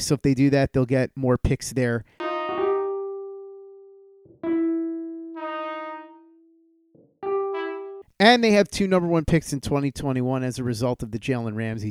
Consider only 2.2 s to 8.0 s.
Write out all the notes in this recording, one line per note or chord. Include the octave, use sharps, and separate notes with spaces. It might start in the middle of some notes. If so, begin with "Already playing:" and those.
Already playing: D#4 F4
F#4
G4
E4
D#4
G4
E4